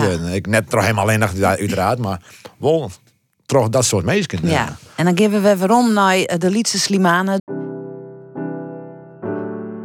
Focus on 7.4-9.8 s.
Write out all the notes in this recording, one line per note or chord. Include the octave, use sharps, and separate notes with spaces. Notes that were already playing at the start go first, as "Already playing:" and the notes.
C3 E3 G3 D4
C3 E3 G3 D4
A2 F#3 A3 D4 G4